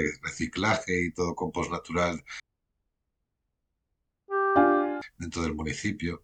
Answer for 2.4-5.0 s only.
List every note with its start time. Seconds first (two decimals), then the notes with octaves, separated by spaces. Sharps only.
4.31 G4
4.56 D4 F4 G#5